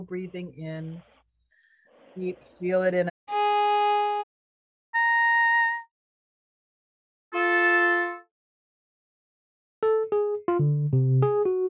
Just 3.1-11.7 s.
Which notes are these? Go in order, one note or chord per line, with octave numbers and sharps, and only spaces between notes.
G#4
A#5
F4 A4
A4
G#4
F4
D3
C3
G#4
F#4